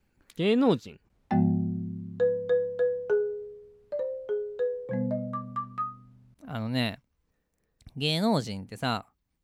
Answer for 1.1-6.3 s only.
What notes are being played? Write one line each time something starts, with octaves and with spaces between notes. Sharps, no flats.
G#2 F3 G#3 B3 G5
B4
B4
B4
G#4
D5
C5
G#4
B4
B2 G3 B3 C5
D#5
D6
D6
D#6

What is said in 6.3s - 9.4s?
あのね芸能人ってさ